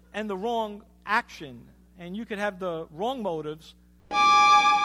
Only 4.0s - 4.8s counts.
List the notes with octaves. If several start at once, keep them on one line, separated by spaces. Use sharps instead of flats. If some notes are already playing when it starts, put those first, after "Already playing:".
G#5 D6